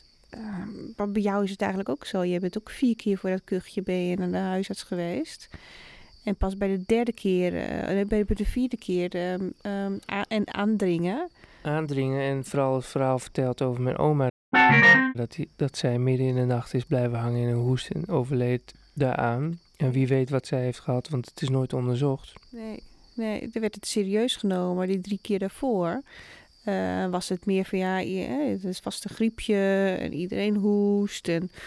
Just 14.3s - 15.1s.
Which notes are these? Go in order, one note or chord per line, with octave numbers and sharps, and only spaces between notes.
C4 F#4 A4 F#5 A5
C#3 A3 A#3 A#4
D#2 G3 A4 A#4 C5 F5
C4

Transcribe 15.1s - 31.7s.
Dat, die, dat zij midden in de nacht is blijven hangen in een hoest en overleed daaraan. En wie weet wat zij heeft gehad, want het is nooit onderzocht. Nee, nee, er werd het serieus genomen. Maar die drie keer daarvoor eh, was het meer van ja, het is vast een griepje en iedereen hoest. En